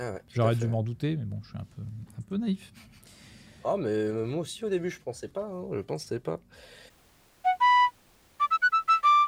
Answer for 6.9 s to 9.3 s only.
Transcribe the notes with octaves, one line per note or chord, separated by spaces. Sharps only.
F#5
B5
D6
E6
F#6
E6
E6
D6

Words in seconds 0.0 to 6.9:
Ah ouais, J'aurais dû m'en douter, mais bon, je suis un peu, un peu naïf. Ah, mais euh, moi aussi au début je pensais pas, hein, je pensais pas.